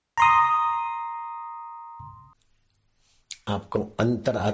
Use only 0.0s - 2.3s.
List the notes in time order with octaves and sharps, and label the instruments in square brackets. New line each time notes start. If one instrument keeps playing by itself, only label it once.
[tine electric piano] A#5 C6 D#6